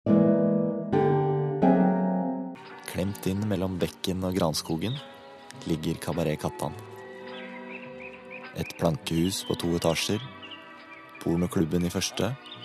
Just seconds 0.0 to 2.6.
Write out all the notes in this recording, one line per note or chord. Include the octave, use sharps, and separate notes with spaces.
E3 G#3 A#3 E4 D5
D3 A#3 G4
F#3 A#3 C4 G#4 E5 G5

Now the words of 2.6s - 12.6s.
klemt inn mellom bekken og granskogen, ligger Kabaret Kattan. Et plankehus på to etasjer, pornoklubben i første,